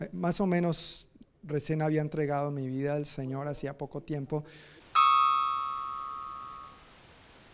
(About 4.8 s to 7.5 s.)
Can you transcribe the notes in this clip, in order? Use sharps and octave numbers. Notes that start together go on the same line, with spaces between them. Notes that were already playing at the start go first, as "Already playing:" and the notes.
C#6 D#6 E6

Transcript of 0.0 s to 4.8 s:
más o menos recién había entregado mi vida al Señor hacía poco tiempo.